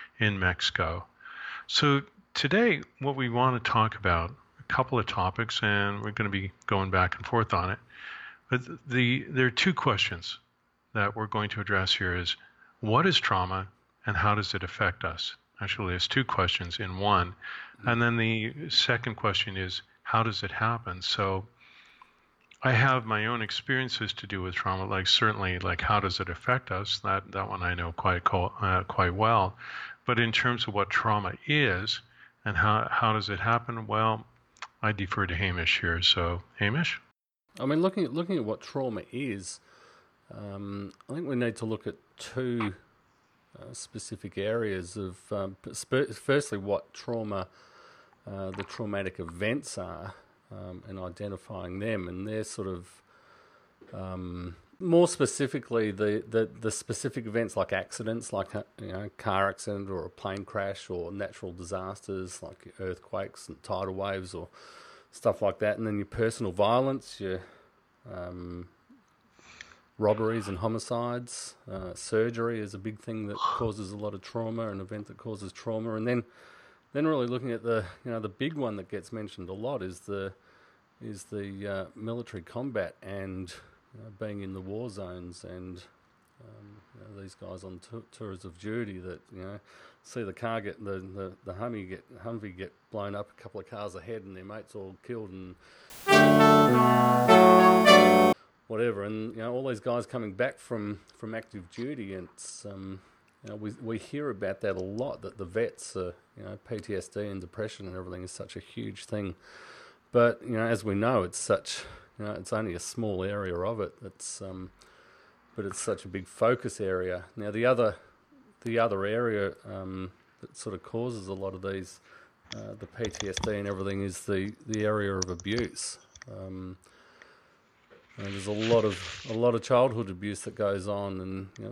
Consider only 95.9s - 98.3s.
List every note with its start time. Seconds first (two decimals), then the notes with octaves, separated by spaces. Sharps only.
96.08 F#2 D3 A3 G4
96.38 A4
96.67 B2 A3
97.26 A2 F#3 A3 A4
97.56 C#5
97.86 G2 F#3 A3 D5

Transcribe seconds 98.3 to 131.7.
whatever. And you know all these guys coming back from from active duty and it's um, you know we we hear about that a lot that the vets are you know PTSD and depression and everything is such a huge thing. But you know as we know it's such you know it's only a small area of it. It's um, but it's such a big focus area. Now the other the other area um, that sort of causes a lot of these uh, the PTSD and everything is the the area of abuse. Um, there's a lot of a lot of childhood abuse that goes on, and you know,